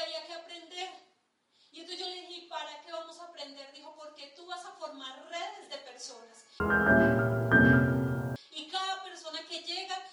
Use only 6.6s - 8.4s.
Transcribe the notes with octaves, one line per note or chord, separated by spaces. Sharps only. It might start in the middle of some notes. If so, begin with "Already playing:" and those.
Already playing: E2 E3 G#3 C6 E6 F6
G6
A#2 G3 C#4 E4 G6
F6
F2 C3 G3 A#3 C#4 G6
F6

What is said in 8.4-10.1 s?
Y cada persona que llega,